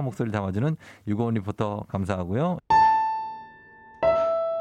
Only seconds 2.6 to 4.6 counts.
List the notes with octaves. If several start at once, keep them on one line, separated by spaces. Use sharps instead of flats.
A5
E5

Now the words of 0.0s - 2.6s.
목소리를 담아주는 유고원 리포터 감사하고요.